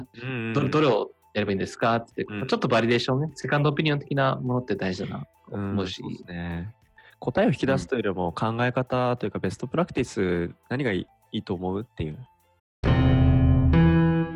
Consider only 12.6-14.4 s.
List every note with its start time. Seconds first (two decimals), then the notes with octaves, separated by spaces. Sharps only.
12.84 D#1 E2 C3
13.73 E3